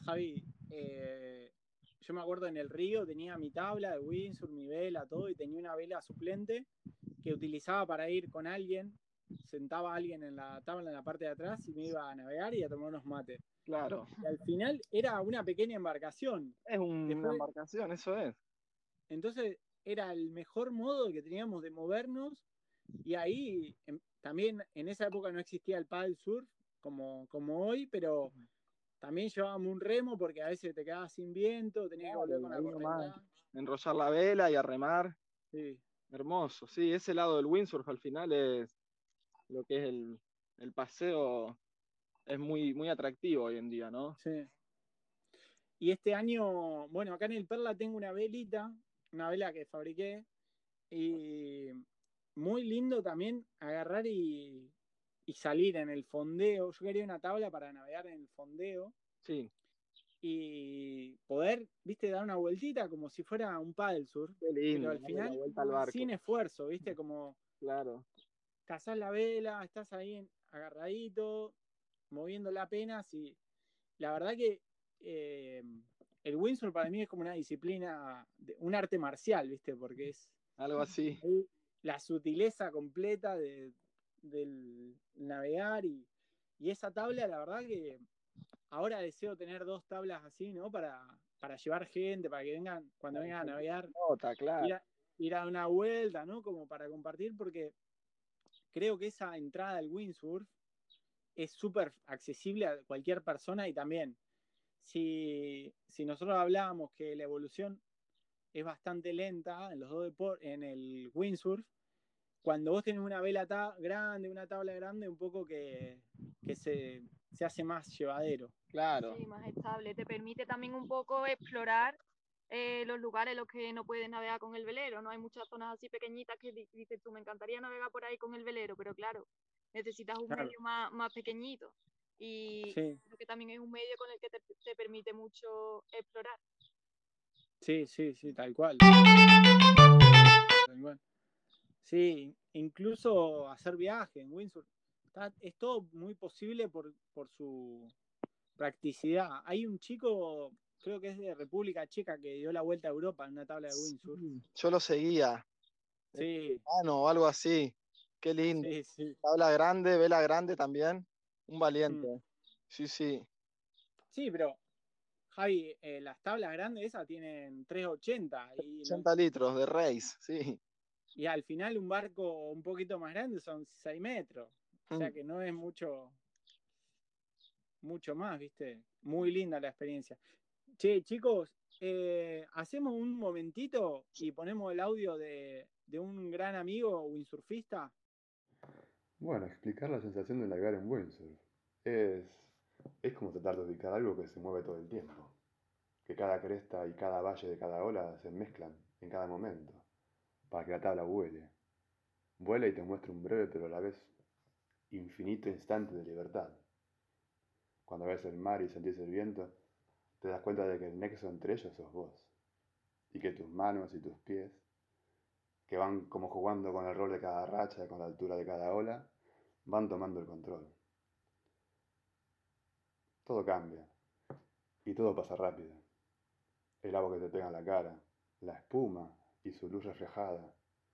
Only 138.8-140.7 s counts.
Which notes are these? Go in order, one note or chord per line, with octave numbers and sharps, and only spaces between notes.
F#3 G4
B4
A4
A4
A4
B4
C5
D3 D5
C3 B4
A4
A4
B4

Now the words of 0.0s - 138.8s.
Javi, eh, yo me acuerdo en el río tenía mi tabla de windsurf, mi vela, todo, y tenía una vela suplente que utilizaba para ir con alguien sentaba a alguien en la tabla en la parte de atrás y me iba a navegar y a tomar unos mates. Claro. Y al final era una pequeña embarcación. Es una embarcación, eso es. Entonces era el mejor modo que teníamos de movernos y ahí em, también en esa época no existía el paddle surf como, como hoy, pero también llevábamos un remo porque a veces te quedabas sin viento, tenías que volver con la corriente. Enrollar la vela y a remar. Sí. Hermoso, sí, ese lado del windsurf al final es, lo que es el, paseo es muy, muy atractivo hoy en día, ¿no? Sí. Y este año, bueno, acá en el Perla tengo una velita, una vela que fabriqué, y muy lindo también agarrar y, salir en el fondeo. Yo quería una tabla para navegar en el fondeo. Sí. Y poder, viste, dar una vueltita como si fuera un paddle surf. pero al final, sin esfuerzo, viste, como. Claro cazás la vela, estás ahí agarradito, moviendo la apenas y la verdad que eh, el windsurf para mí es como una disciplina, un arte marcial, ¿viste? Porque es... Algo así. La sutileza completa de, del navegar y, y, esa tabla, la verdad que ahora deseo tener dos tablas así, ¿no? Para, para llevar gente, para que vengan, cuando vengan a navegar, claro. ir, a, una vuelta, ¿no? Como para compartir, porque creo que esa entrada al windsurf es súper accesible a cualquier persona y también si, nosotros hablábamos que la evolución es bastante lenta en los dos en el windsurf, cuando vos tenés una vela grande, una tabla grande, un poco que, se, hace más llevadero. Claro. Sí, más estable. Te permite también un poco explorar eh, los lugares en los que no puedes navegar con el velero. No hay muchas zonas así pequeñitas que dices tú, me encantaría navegar por ahí con el velero, pero claro, necesitas un medio más, más pequeñito. Y creo que también es un medio con el que te, permite mucho explorar. Sí, sí, sí, tal cual,